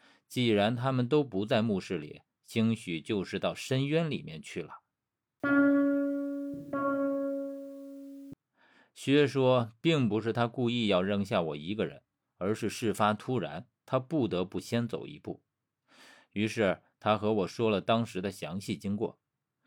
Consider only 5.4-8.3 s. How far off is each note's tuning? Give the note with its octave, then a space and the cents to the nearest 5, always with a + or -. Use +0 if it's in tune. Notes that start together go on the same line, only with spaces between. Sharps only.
C#4 +25
C#4 -5